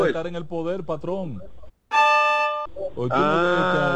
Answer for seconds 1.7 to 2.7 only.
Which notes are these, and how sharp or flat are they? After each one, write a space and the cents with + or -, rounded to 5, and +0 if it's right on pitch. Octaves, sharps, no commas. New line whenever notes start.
D5 +35 A5 +0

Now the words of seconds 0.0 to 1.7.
de eso? estar en el poder, patrón.